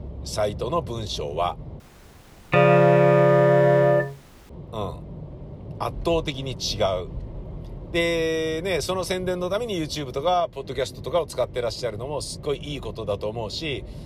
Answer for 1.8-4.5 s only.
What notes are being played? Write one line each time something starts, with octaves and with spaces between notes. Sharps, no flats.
C#3 F3 D5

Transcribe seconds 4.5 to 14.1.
うん。圧倒的に違う。で、ね、その宣伝のために YouTube とか、ポッドキャストとかを使ってらっしゃるのもすっごいいいことだと思うし、